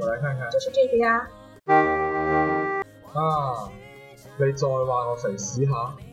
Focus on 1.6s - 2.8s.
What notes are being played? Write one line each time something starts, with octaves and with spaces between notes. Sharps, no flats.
D#3 G4
D#2
D#3
D#2
D#3
F2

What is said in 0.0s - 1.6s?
我来看看。就是这个呀。